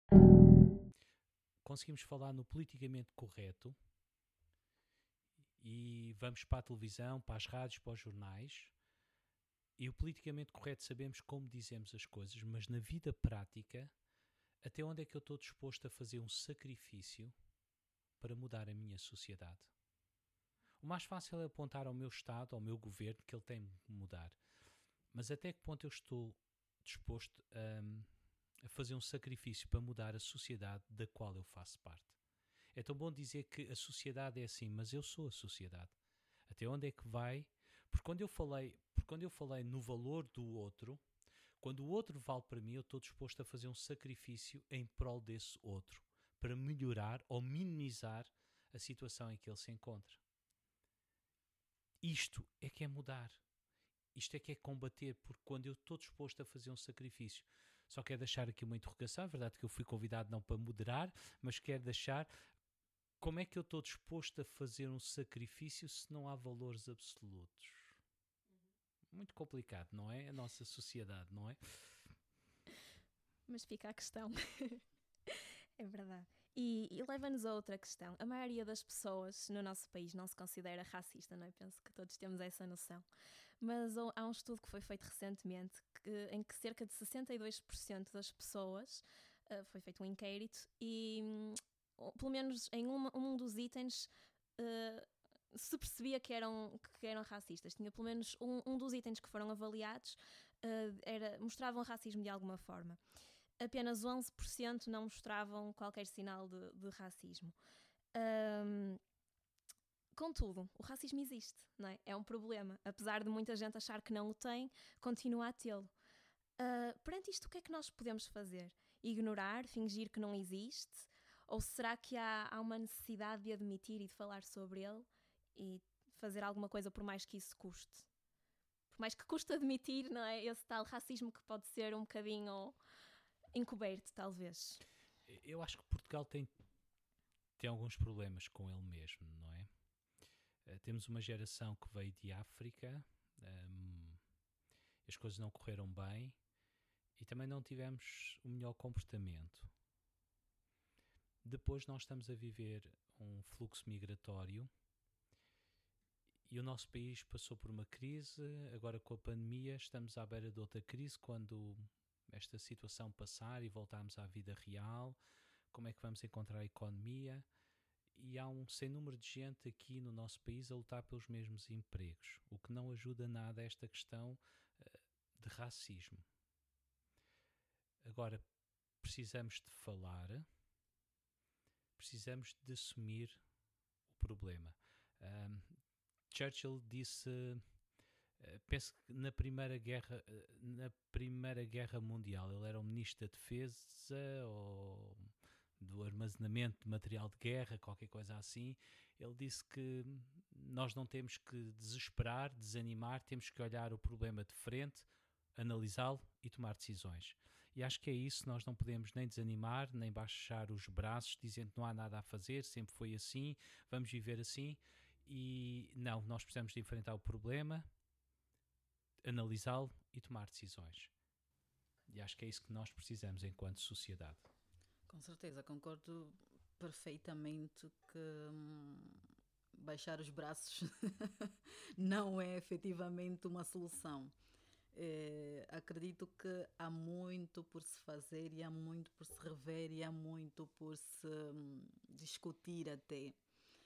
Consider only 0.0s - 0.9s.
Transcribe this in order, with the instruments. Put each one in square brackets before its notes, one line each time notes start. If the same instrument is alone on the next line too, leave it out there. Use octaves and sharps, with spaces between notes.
[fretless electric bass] E1 F#3 G3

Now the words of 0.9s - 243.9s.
Conseguimos falar no politicamente correto e vamos para a televisão, para as rádios, para os jornais. E o politicamente correto sabemos como dizemos as coisas, mas na vida prática, até onde é que eu estou disposto a fazer um sacrifício para mudar a minha sociedade? O mais fácil é apontar ao meu Estado, ao meu governo, que ele tem de mudar. Mas até que ponto eu estou disposto a, a fazer um sacrifício para mudar a sociedade da qual eu faço parte? É tão bom dizer que a sociedade é assim, mas eu sou a sociedade. Até onde é que vai? Porque quando eu falei, porque quando eu falei no valor do outro, quando o outro vale para mim, eu estou disposto a fazer um sacrifício em prol desse outro, para melhorar ou minimizar a situação em que ele se encontra. Isto é que é mudar. Isto é que é combater, porque quando eu estou disposto a fazer um sacrifício, só quero deixar aqui uma interrogação, é verdade que eu fui convidado não para moderar, mas quero deixar como é que eu estou disposto a fazer um sacrifício se não há valores absolutos? Muito complicado, não é? A nossa sociedade, não é? Mas fica a questão. é verdade. E, e leva-nos a outra questão. A maioria das pessoas no nosso país não se considera racista, não é? Penso que todos temos essa noção. Mas há um estudo que foi feito recentemente que, em que cerca de 62% das pessoas uh, foi feito um inquérito e um, pelo menos em uma, um dos itens uh, se percebia que eram, que eram racistas. Tinha pelo menos um, um dos itens que foram avaliados uh, era, mostravam racismo de alguma forma. Apenas 11% não mostravam qualquer sinal de, de racismo. Um, Contudo, o racismo existe, não é? É um problema. Apesar de muita gente achar que não o tem, continua a tê-lo. Uh, perante isto, o que é que nós podemos fazer? Ignorar, fingir que não existe? Ou será que há, há uma necessidade de admitir e de falar sobre ele e fazer alguma coisa por mais que isso custe? Por mais que custe admitir, não é? Esse tal racismo que pode ser um bocadinho encoberto, talvez. Eu acho que Portugal tem, tem alguns problemas com ele mesmo, não é? Eh, temos uma geração que veio de África, ehm, as coisas não correram bem e também não tivemos o melhor comportamento. Depois nós estamos a viver um fluxo migratório e o nosso país passou por uma crise, agora com a pandemia estamos à beira de outra crise quando esta situação passar e voltarmos à vida real, como é que vamos encontrar a economia? E há um sem número de gente aqui no nosso país a lutar pelos mesmos empregos, o que não ajuda nada a esta questão uh, de racismo. Agora, precisamos de falar, precisamos de assumir o problema. Um, Churchill disse eh, penso que na primeira guerra eh, na primeira guerra mundial ele era o ministro da defesa ou do armazenamento de material de guerra qualquer coisa assim. Ele disse que nós não temos que desesperar desanimar temos que olhar o problema de frente analisá-lo e tomar decisões. E acho que é isso nós não podemos nem desanimar nem baixar os braços dizendo que não há nada a fazer sempre foi assim vamos viver assim. E não nós precisamos de enfrentar o problema analisá-lo e tomar decisões. E acho que é isso que nós precisamos enquanto sociedade. Com certeza, concordo perfeitamente que hum, baixar os braços não é efetivamente uma solução. É, acredito que há muito por se fazer e há muito por se rever e há muito por se hum, discutir até.